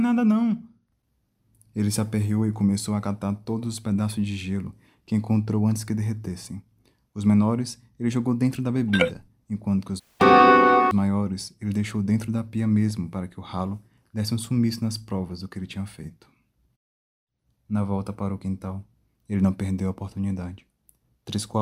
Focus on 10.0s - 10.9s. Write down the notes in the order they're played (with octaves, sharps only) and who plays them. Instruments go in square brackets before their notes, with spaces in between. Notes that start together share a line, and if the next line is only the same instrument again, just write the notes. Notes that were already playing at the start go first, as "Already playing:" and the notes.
[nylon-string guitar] A3 C4 D4 [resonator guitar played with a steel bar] B3 [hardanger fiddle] F#4 [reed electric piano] G4 D6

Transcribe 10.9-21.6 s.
maiores ele deixou dentro da pia mesmo para que o ralo desse um sumiço nas provas do que ele tinha feito. Na volta para o quintal, ele não perdeu a oportunidade. Triscou